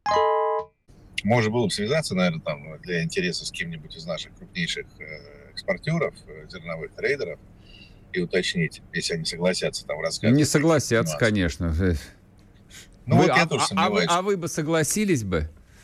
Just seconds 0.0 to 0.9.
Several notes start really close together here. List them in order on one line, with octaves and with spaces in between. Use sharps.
G#5 C6 D#5 B5 A4